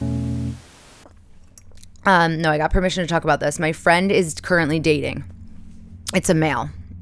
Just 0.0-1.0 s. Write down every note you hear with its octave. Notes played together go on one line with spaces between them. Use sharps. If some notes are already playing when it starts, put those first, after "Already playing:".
E2 B2 A3 C#4